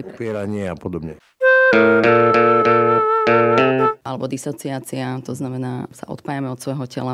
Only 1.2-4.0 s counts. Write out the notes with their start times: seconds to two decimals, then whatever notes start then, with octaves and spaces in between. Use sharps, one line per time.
1.41 C5
1.72 A2 A#4
2.03 A#2 A4 A#4
2.34 A#2
2.65 A#2
3.27 A#2
3.58 C3
3.78 A4